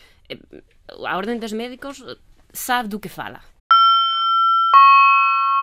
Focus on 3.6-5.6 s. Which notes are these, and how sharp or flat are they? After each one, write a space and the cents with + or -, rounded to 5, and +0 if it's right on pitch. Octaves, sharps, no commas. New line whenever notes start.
E6 +40
C#6 -15